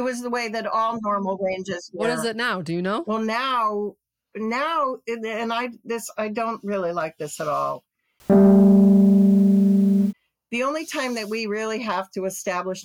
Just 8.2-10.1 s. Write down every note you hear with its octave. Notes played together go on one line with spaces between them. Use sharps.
G3 A3